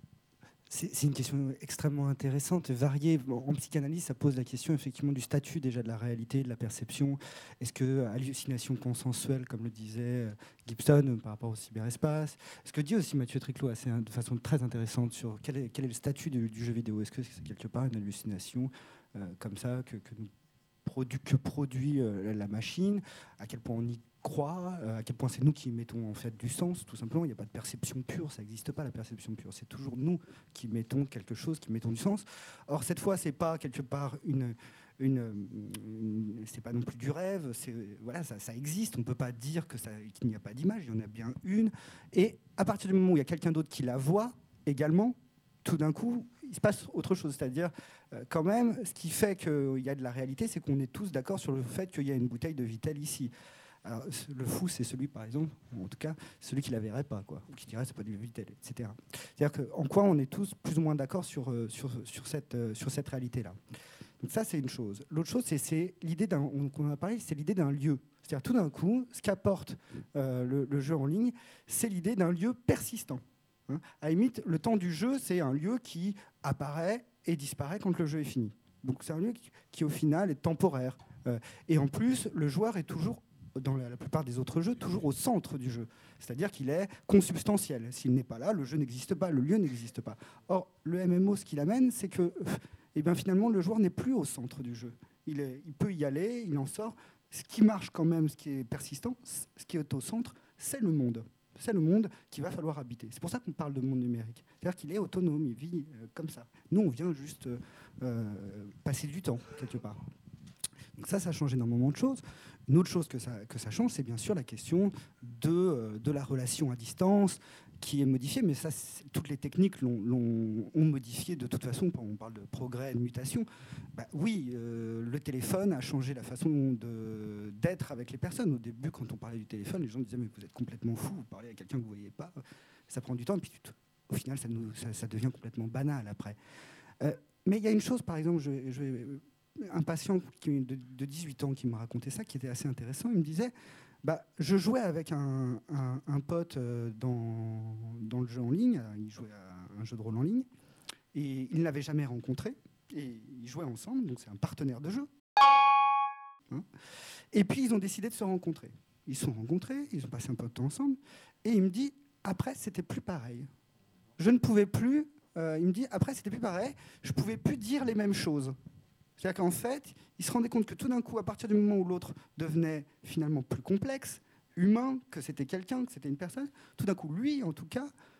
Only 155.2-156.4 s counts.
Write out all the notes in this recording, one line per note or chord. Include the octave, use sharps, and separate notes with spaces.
G#5 C#6